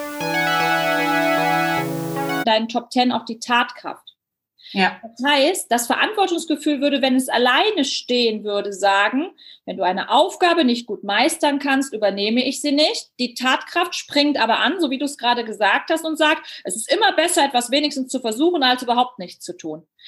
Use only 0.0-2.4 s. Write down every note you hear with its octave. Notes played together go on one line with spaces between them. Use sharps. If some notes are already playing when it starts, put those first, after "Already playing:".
Already playing: D4
E3 G#5
F#5
E5
E3 F#5
E3
E3
C#3
C#4
F#5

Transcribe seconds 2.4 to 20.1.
deinen Top Ten auch die Tatkraft. Ja. Das heißt, das Verantwortungsgefühl würde, wenn es alleine stehen würde, sagen, wenn du eine Aufgabe nicht gut meistern kannst, übernehme ich sie nicht. Die Tatkraft springt aber an, so wie du es gerade gesagt hast, und sagt, es ist immer besser, etwas wenigstens zu versuchen, als überhaupt nichts zu tun.